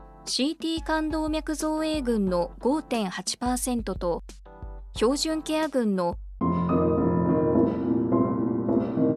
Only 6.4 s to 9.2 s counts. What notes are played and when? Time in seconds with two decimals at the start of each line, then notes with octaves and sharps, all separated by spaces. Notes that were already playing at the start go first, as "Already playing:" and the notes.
6.41 F1 C6
6.69 F2 D#3 D#6
6.98 F1
7.25 F2 D#3
7.55 C2
7.83 A#2
8.12 C2 C6
8.39 A#2
8.68 C2
8.97 C3 D#3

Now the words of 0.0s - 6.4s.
CT 冠動脈造影群の5.8%と 標準ケア群の